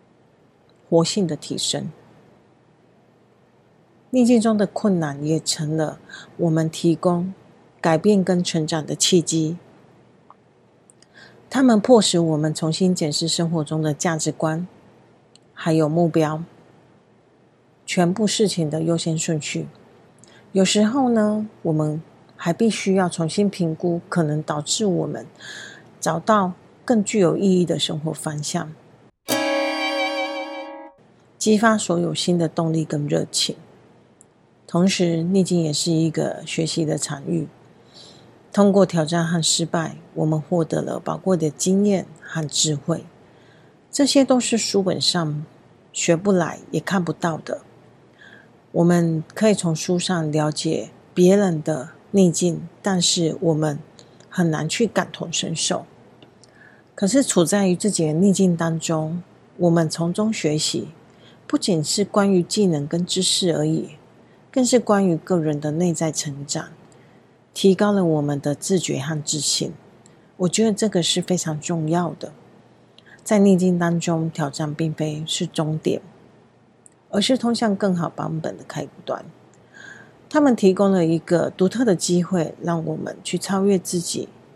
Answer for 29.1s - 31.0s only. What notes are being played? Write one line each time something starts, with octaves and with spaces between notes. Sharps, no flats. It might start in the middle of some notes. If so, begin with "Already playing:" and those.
C#4 D#4 E4 C#5 G5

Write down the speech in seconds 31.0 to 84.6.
激发所有新的动力跟热情。同时，逆境也是一个学习的场域。通过挑战和失败，我们获得了宝贵的经验和智慧。这些都是书本上。学不来也看不到的，我们可以从书上了解别人的逆境，但是我们很难去感同身受。可是处在于自己的逆境当中，我们从中学习，不仅是关于技能跟知识而已，更是关于个人的内在成长，提高了我们的自觉和自信。我觉得这个是非常重要的。在逆境当中，挑战并非是终点，而是通向更好版本的开端。他们提供了一个独特的机会，让我们去超越自己，